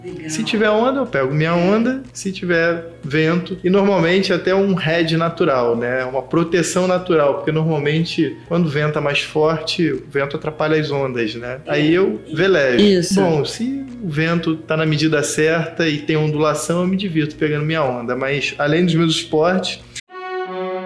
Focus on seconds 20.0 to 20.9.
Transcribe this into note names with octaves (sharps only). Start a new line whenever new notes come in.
F#4
F#3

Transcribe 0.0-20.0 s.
Legal. Se tiver onda, eu pego minha onda. Se tiver vento, e normalmente até um head natural, né? Uma proteção natural, porque normalmente quando venta mais forte, o vento atrapalha as ondas, né? Aí eu velejo. Isso. Bom, se o vento tá na medida certa e tem ondulação, eu me divirto pegando minha onda. Mas além dos meus esportes,